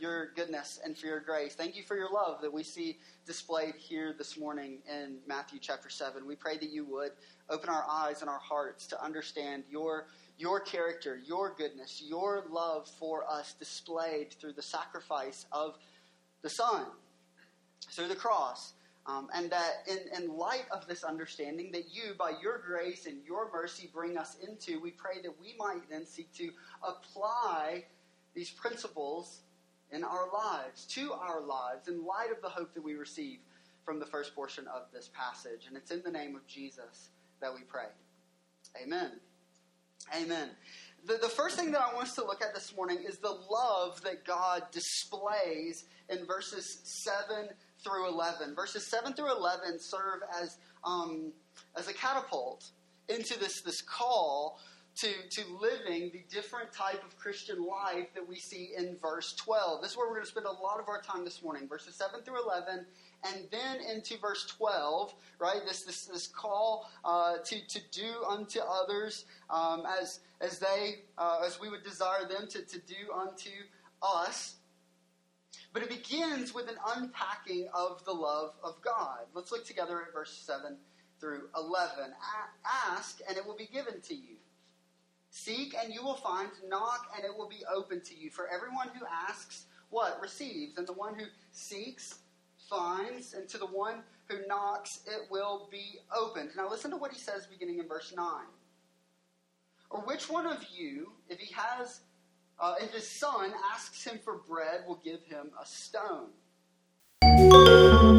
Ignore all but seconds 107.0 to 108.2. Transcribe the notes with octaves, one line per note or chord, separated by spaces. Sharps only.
D#2 F#5
F#4
C5 C#6
A#4
A3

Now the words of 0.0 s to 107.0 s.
your goodness and for your grace. Thank you for your love that we see displayed here this morning in Matthew chapter 7. We pray that you would open our eyes and our hearts to understand your, your character, your goodness, your love for us displayed through the sacrifice of the Son, through the cross. Um, and that in, in light of this understanding that you, by your grace and your mercy, bring us into, we pray that we might then seek to apply these principles in our lives, to our lives, in light of the hope that we receive from the first portion of this passage. And it's in the name of Jesus that we pray. Amen. Amen. The, the first thing that I want us to look at this morning is the love that God displays in verses 7 through 11. Verses 7 through 11 serve as, um, as a catapult into this, this call to, to living the different type of Christian life that we see in verse 12. This is where we're going to spend a lot of our time this morning, verses 7 through 11, and then into verse 12, right? This, this, this call uh, to, to do unto others um, as, as they, uh, as we would desire them to, to do unto us. But it begins with an unpacking of the love of God. Let's look together at verse 7 through 11. Ask, and it will be given to you. Seek and you will find. Knock and it will be open to you. For everyone who asks, what? Receives. And the one who seeks, finds. And to the one who knocks, it will be opened. Now listen to what he says beginning in verse 9. Or which one of you, if he has, uh, if his son asks him for bread, will give him a stone?